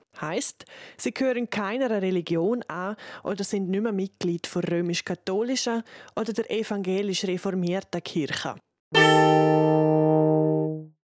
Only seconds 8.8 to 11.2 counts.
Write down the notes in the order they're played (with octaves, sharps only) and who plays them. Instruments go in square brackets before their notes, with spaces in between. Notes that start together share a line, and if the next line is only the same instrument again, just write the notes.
[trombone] D#3 [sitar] G4 A4